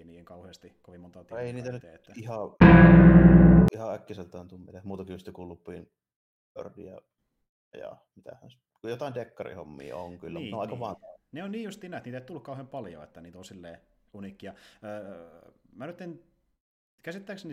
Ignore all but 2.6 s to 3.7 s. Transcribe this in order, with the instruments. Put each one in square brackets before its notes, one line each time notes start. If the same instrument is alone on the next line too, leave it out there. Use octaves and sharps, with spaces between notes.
[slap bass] B1 E3 F3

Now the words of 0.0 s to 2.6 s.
niin kauheasti kovin monta tietoa. Ei niitä nyt että... ihan,